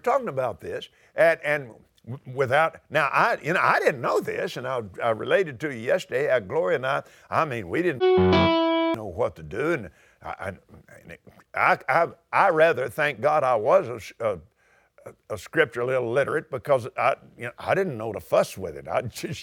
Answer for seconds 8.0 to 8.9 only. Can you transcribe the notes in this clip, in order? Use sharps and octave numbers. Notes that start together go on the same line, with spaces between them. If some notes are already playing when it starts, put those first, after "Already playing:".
Already playing: F#4
F#2
E4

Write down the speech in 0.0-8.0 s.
talking about this, and, and without now I you know I didn't know this, and I, I related to you yesterday. Gloria and I, I mean, we didn't